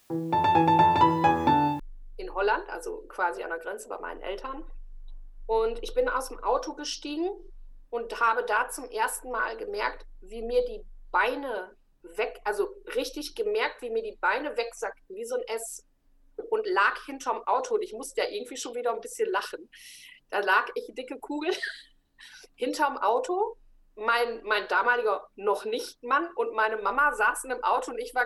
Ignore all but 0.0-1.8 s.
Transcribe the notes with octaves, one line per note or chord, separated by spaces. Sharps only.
E3
F2 A5
A5
E3 G#5
A5
F2 A5
A5
E3 B5
E2 G#5
D3 A5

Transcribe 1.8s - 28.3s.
in Holland, also quasi an der Grenze bei meinen Eltern. Und ich bin aus dem Auto gestiegen und habe da zum ersten Mal gemerkt, wie mir die Beine weg, also richtig gemerkt, wie mir die Beine wegsackten, wie so ein S und lag hinterm Auto und ich musste ja irgendwie schon wieder ein bisschen lachen. Da lag ich dicke Kugel hinterm Auto, mein, mein damaliger noch nicht Mann und meine Mama saßen im Auto und ich war